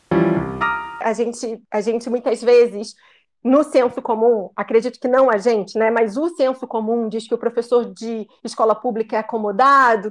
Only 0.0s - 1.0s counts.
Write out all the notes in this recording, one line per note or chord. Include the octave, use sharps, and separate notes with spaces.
E3 F3 G3 C#4 E4
C2
A#5 D6 D#6 F6 A#6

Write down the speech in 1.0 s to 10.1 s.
A gente, a gente muitas vezes no senso comum, acredito que não a gente, né, mas o senso comum diz que o professor de escola pública é acomodado,